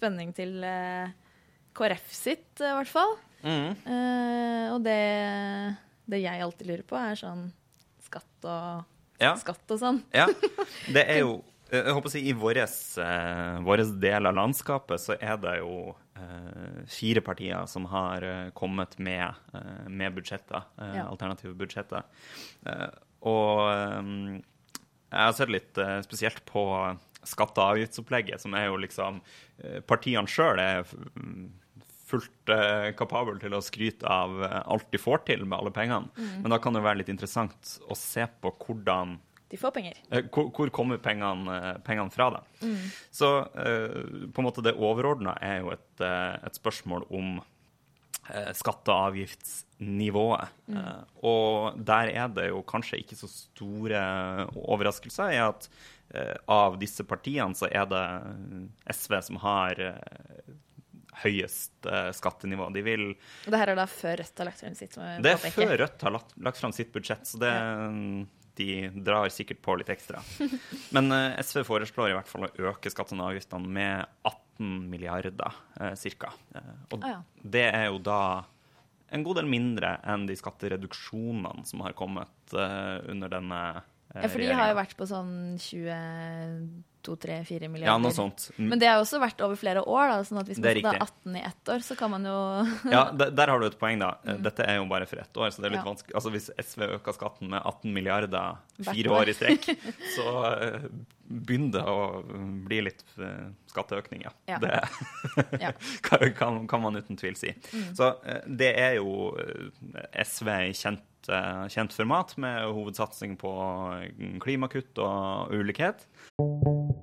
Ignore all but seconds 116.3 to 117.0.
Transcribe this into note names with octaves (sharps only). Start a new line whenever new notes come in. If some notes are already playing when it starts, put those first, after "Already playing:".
D3
D3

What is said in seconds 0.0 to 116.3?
spenning til KrF sitt, i hvert fall. Mm. Og det, det jeg alltid lurer på, er sånn skatt og Ja. skatt og sånn. ja. Det er jo eh, Jeg håper å si i vår eh, del av landskapet så er det jo eh, fire partier som har eh, kommet med, eh, med budsjetter. Ja. Alternative budsjetter. Og jeg har sett litt spesielt på skatte- og avgiftsopplegget, som er jo liksom Partiene sjøl er fullt eh, kapabel til å skryte av eh, alt de får til med alle pengene. Men da kan det være litt interessant å se på hvordan De får penger. Eh, Hvor, hvor kommer pengene, pengene fra, da? Så eh, på en måte det overordna er jo et, et spørsmål om eh, skatte- og avgiftsnivået. Eh, og der er det jo kanskje ikke så store overraskelser i at av disse partiene så er det SV som har høyest eh, skattenivå. De vil Og det her er da før Rødt har lagt frem sitt. budsjett? det er før Rødt har lagt, lagt frem sitt budsjett, så det, de drar sikkert på litt ekstra. Men eh, SV foreslår i hvert fall å øke skattene og avgiftene med 18 milliarder eh, ca. Eh, og Ah, ja. det er jo da en god del mindre enn de skattereduksjonene som har kommet eh, under denne eh, Ja, for de har jo vært på sånn 22-3-4 milliarder. Ja, noe sånt. Mm. Men det har jo også vært over flere år, da, sånn at hvis er man riktig. 18 i ett år, så kan man jo Ja, der, der har du et poeng, da. Eh, Dette er jo bare for ett år, så det er litt Mm. Ja. vanskelig. Altså Hvis SV øker skatten med 18 milliarder fire år. år i strekk, så eh, begynner det å bli litt eh, skatteøkning, ja. Ja. Det kan, kan, man uten tvil si. Mm. Så det er jo SV kjent, kjent format, med hovedsatsing på klimakutt og ulikhet.